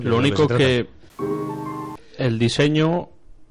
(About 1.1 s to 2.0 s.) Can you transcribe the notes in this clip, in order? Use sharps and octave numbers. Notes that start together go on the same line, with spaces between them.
C3 D#3 G#3 C#6
A5
C6
A5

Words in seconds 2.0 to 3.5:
el diseño